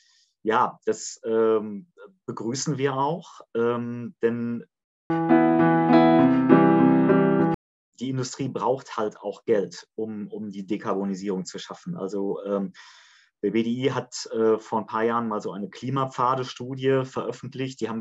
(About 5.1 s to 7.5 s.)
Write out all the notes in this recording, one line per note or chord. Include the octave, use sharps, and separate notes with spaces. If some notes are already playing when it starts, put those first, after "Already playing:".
Already playing: E3
B3 E4
E3
B3 E4
C3
E3 G3
C3
E3 G3
E3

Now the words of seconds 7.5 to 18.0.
die Industrie braucht halt auch Geld, um, um die Dekarbonisierung zu schaffen. Also ähm, der BDI hat äh, vor ein paar Jahren mal so eine Klimapfade-Studie veröffentlicht, die haben